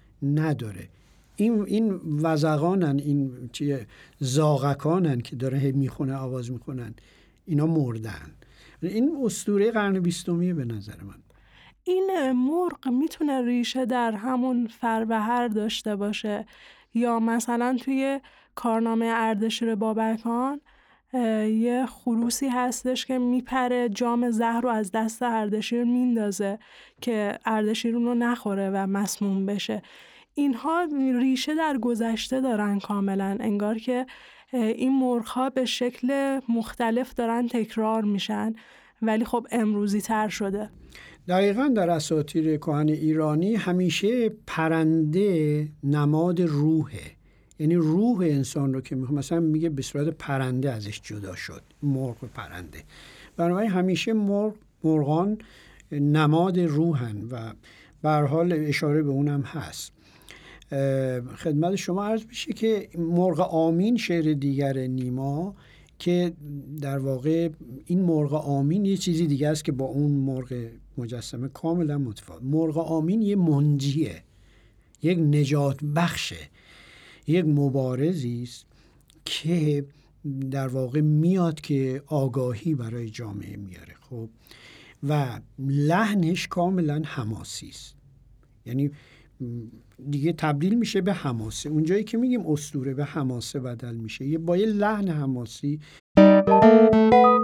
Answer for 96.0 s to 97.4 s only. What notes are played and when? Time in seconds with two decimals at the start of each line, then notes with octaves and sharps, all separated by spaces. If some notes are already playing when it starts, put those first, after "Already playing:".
96.17 G3 D#4 D5
96.47 G3 A#4 D#5 A5
96.62 A3 A#3 A4 E5
96.93 A3
97.12 B4 F#5
97.24 D#6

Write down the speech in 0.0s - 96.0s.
نداره. این این وزغانن این چیه زاغکانن که داره می‌خونه آواز می‌خونن اینا مردن. این اسطوره قرن بیستمیه به نظر من. این مرغ می‌تونه ریشه در همون فربهر داشته باشه یا مثلا توی کارنامه اردشیر بابکان یه خروسی هستش که میپره جام زهر رو از دست اردشیر میندازه که اردشیر اون رو نخوره و مسموم بشه. اینها ریشه در گذشته دارن کاملا انگار که این مرغ ها به شکل مختلف دارن تکرار میشن ولی خب امروزی تر شده. دقیقا در اساطیر کهن ایرانی همیشه پرنده نماد روحه. یعنی روح انسان رو که مثلا میگه به صورت پرنده ازش جدا شد مرغ پرنده. بنابراین همیشه مرغ مرغان نماد روحن و به حال اشاره به اونم هست. خدمت شما عرض میشه که مرغ آمین شعر دیگر نیما که در واقع این مرغ آمین یه چیزی دیگه است که با اون مرغ مجسمه کاملا متفاوت. مرغ آمین یه منجیه یک نجات بخشه. یک مبارزی است که در واقع میاد که آگاهی برای جامعه میاره خب؟ و لحنش کاملا حماسی است. یعنی دیگه تبدیل میشه به حماسه. اونجایی که میگیم استوره به حماسه بدل میشه. یه با یه لحن حماسی